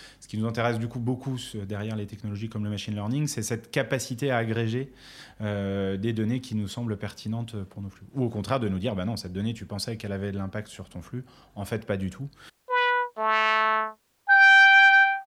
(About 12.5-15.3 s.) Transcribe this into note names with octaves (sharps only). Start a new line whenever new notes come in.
B4
A3
G5 G6